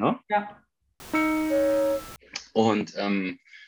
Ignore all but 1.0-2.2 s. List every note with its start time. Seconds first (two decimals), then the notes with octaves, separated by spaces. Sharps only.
1.13 D#4 E6 C#7
1.50 C#5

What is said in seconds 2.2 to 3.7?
Und ähm,